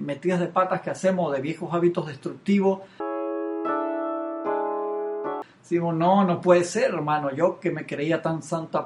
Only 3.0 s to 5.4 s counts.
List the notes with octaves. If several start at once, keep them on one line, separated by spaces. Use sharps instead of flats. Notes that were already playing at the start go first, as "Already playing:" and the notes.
Already playing: E4 G#4 C#5
D4 A4 E5
G#3 D4 G#4 D5
D4 F#4 C#5 E5